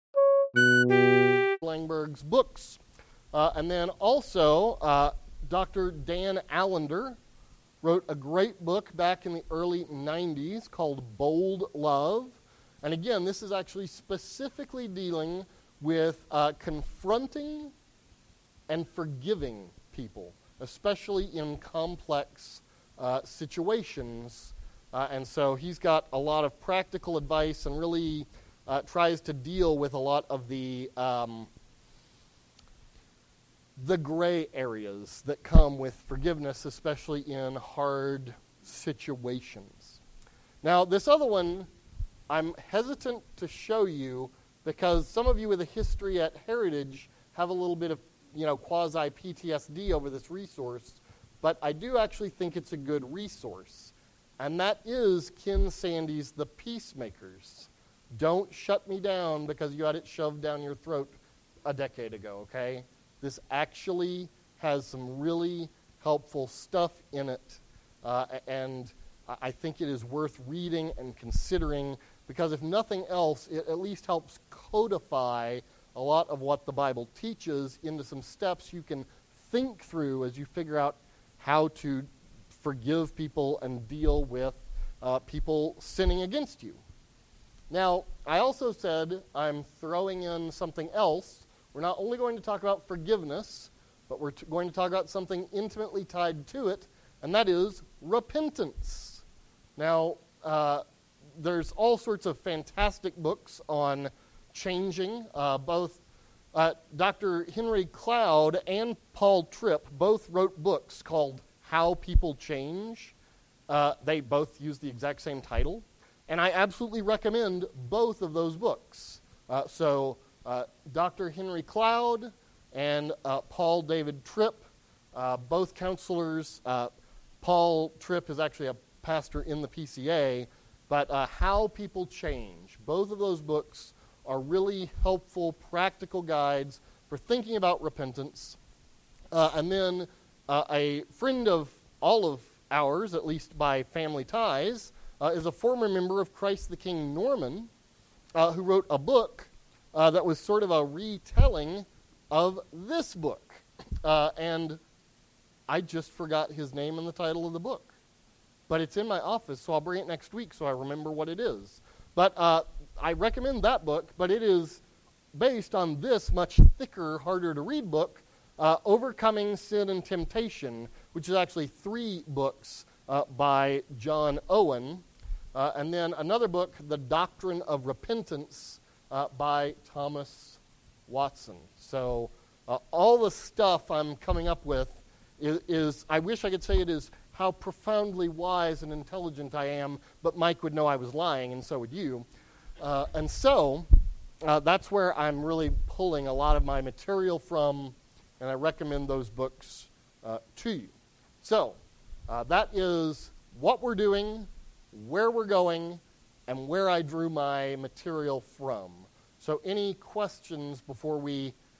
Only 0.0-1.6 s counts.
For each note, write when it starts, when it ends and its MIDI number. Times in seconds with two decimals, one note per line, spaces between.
0.16 0.43 73
0.56 1.39 47
0.56 0.82 90
0.89 1.53 67